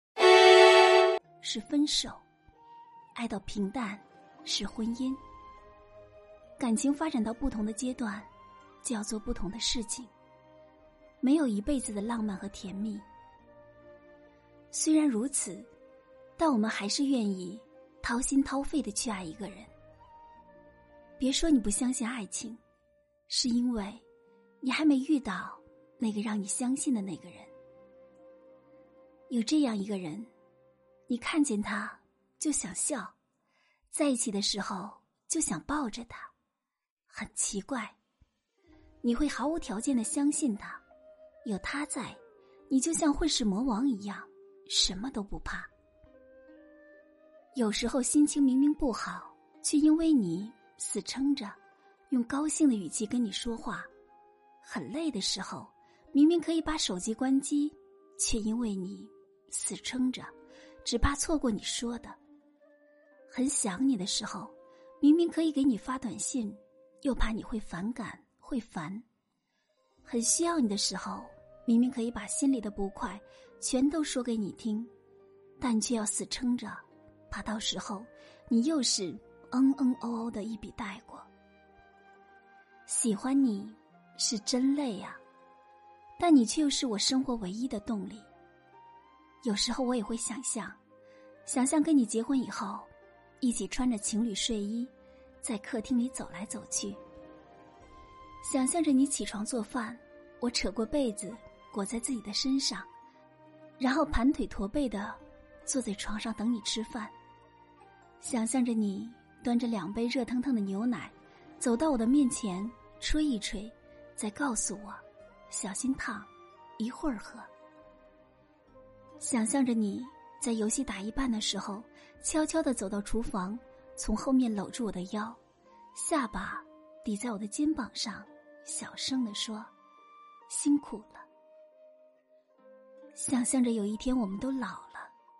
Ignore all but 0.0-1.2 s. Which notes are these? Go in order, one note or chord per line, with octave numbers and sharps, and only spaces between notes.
F#4 G4 A4 E5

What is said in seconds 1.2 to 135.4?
是分手，爱到平淡是婚姻。感情发展到不同的阶段。就要做不同的事情，没有一辈子的浪漫和甜蜜。虽然如此，但我们还是愿意掏心掏肺的去爱一个人。别说你不相信爱情，是因为你还没遇到那个让你相信的那个人。有这样一个人，你看见他就想笑，在一起的时候就想抱着他，很奇怪。你会毫无条件的相信他，有他在，你就像混世魔王一样，什么都不怕。有时候心情明明不好，却因为你死撑着，用高兴的语气跟你说话；很累的时候，明明可以把手机关机，却因为你死撑着，只怕错过你说的；很想你的时候，明明可以给你发短信，又怕你会反感。会烦，很需要你的时候，明明可以把心里的不快全都说给你听，但却要死撑着，怕到时候你又是嗯嗯哦哦的一笔带过。喜欢你是真累呀，但你却又是我生活唯一的动力。有时候我也会想象，想象跟你结婚以后，一起穿着情侣睡衣，在客厅里走来走去。想象着你起床做饭，我扯过被子裹在自己的身上，然后盘腿驼背的坐在床上等你吃饭。想象着你端着两杯热腾腾的牛奶，走到我的面前吹一吹，再告诉我小心烫，一会儿喝。想象着你在游戏打一半的时候，悄悄的走到厨房，从后面搂住我的腰，下巴抵在我的肩膀上。小声的说：“辛苦了。”想象着有一天我们都老了，